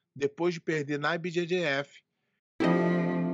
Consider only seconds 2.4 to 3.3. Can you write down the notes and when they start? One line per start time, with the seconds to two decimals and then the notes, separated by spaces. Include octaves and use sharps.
2.60 C3 F3 A3 D4 E4 G4 D#5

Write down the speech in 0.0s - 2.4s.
depois de perder na IBJJF